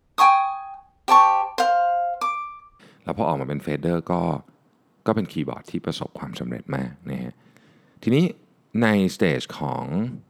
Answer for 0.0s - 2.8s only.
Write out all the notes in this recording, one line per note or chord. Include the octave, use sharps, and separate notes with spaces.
G5 G#5 C#6 D#6
G4 C5 A5 C#6
C5 F5
D6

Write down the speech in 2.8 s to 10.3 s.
แล้วพอออกมาเป็น fader ก็ ก็เป็นคีย์บอร์ดที่ประสบความสำเร็จมากนะฮะทีนี้ ใน stage ของ